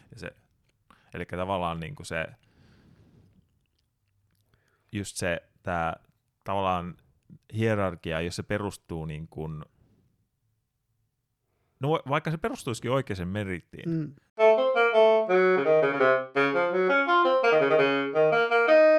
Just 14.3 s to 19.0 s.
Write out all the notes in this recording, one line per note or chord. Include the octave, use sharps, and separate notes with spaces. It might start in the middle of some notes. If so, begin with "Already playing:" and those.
A3
C4
A#3
A3
F#3
C#3
D#3
C#3
C#3
C3
C#3
F3
F#3
C#4
F4
C4
A#3
D#3
C#3
D#3
C#3
D#3
A#3
A#3
D#4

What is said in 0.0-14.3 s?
Ja se, eli tavallaan niin kuin se, just se, tämä tavallaan hierarkia, jos se perustuu niin kuin, no vaikka se perustuisikin oikeaan merittiin, mm.